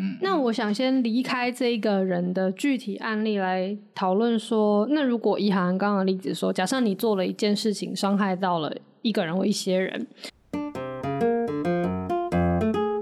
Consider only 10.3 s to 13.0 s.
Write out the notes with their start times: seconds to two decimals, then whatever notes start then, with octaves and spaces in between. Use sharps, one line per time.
10.53 D4
10.75 C3
11.03 C#3
11.21 A#3
11.48 D3
11.65 F3
11.84 F#2
12.09 F4
12.32 F2
12.61 A3
12.74 G#4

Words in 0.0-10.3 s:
嗯，那我想先离开这个人的具体案例来讨论说，那如果一涵刚刚的例子说，假设你做了一件事情，伤害到了一个人或一些人，